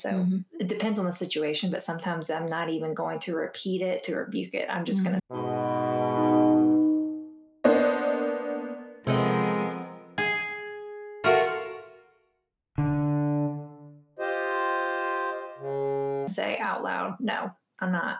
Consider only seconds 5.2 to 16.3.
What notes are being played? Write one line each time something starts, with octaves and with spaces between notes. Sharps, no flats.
G#2 B2
D#4
A#3 B3 D4 C5 D#5
C3 F3 G#3 B3 C4 A4 A#4 D#5
G#4
A3 F4 F#4 A#4
D3
F4 G4 C5 D#5
C#3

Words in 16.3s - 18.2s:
to say out loud, no. I'm not.